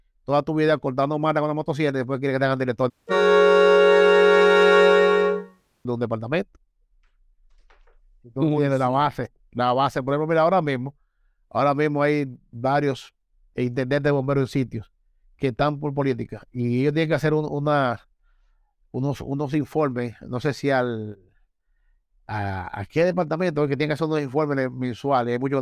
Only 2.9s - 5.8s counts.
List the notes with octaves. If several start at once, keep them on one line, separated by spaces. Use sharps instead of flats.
F#3 G#4 A#4 C#5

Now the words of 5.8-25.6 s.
de un departamento. Tú tienes la base, la base, por ejemplo, mira, ahora mismo, ahora mismo hay varios intendentes de bomberos en sitios que están por política y ellos tienen que hacer un- una, unos, unos informes, no sé si al a, a qué departamento es que tienen que hacer unos informes mensuales, hay muchos que